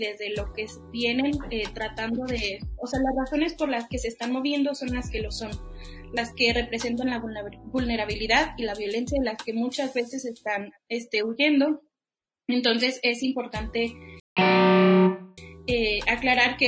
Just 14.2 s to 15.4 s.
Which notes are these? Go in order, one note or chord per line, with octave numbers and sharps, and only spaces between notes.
F#3 D5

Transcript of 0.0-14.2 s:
desde lo que vienen eh, tratando de, o sea, las razones por las que se están moviendo son las que lo son, las que representan la vulnerabilidad y la violencia de las que muchas veces están este, huyendo. Entonces es importante